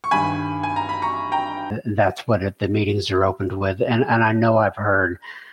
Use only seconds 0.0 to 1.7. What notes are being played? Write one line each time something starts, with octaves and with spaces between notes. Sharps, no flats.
C#6
G1 G2 D#3 G#5 B5
G#5
A#5
B5
A#5 C#6
G5 A#5